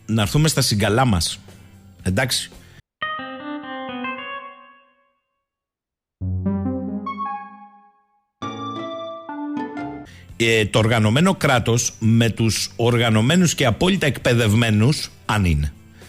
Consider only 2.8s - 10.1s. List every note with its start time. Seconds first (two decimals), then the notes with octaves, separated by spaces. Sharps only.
3.02 D#5
3.19 C4
3.40 D4
3.63 C4
3.89 B3
4.04 C5
4.18 C#5
6.21 F#2
6.46 G3
6.65 C4
6.88 G#3
7.06 C#6
7.25 G#5
8.42 A2 C#4 A#4 D6
8.76 E4 E5
9.29 D4
9.57 B3 A4
9.77 C#2 D#3 F5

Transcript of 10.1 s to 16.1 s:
Ε, το οργανωμένο κράτος με τους οργανωμένους και απόλυτα εκπαιδευμένους αν είναι